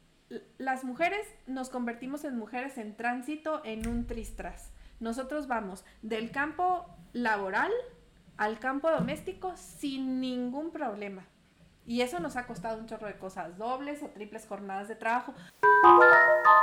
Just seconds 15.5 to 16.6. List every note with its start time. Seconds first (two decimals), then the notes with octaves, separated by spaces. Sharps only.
15.63 G#4 B5 G6
15.83 F4 F#5 G#5 B5 C6 D#6
15.97 B4 D#5 A5 F6 A6
16.11 E5 A#5 E6 A#6
16.28 D#5
16.45 A5 A#5 C6 D#6 A6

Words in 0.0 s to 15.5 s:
las mujeres nos convertimos en mujeres en tránsito en un tristras. Nosotros vamos del campo laboral al campo doméstico sin ningún problema. Y eso nos ha costado un chorro de cosas, dobles o triples jornadas de trabajo,